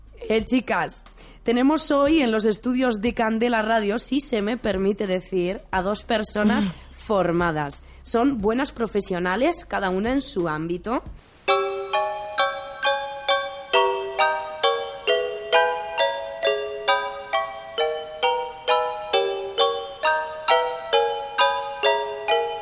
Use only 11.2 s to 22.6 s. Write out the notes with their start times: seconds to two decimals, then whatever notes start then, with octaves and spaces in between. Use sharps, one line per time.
11.48 G4 C#5 G5 C#6 E6
11.93 D#5 G#5 C#6
12.38 C#5 G5 C#6 E6 G6
12.83 C#5 G#5 C#6 G6
13.29 C#5 G5 C#6 G6
13.73 G4 B4 E5 A#5 C#6
14.19 D#5 G5 A#5 D#6 G6
14.63 A#4 C#5 G5 C#6
15.07 G#4 B4 E5
15.53 B4 E5 G#5 B5 G6
15.98 C#5 E5 A#5
16.43 G#4 C#5 E5
16.88 C#5 G5 B5 D#6 G6
17.33 E5 G5 C#6
17.78 A#4 D#5 G5
18.23 B4 G5 A#5
18.68 B4 D#5 G#5 B5 E6
19.13 G4 A#4 C#5 G5
19.58 A#4 C#5 G5 C#6
20.03 D#5 A#5 D#6 G6
20.48 B4 E5 G5 A#5 E6
20.93 A#4 C#5 G#5
21.38 C#5 G#5 B5 D#6 G6
21.83 G#4 C#5 E5 A#5
22.28 A#4 E5 G#5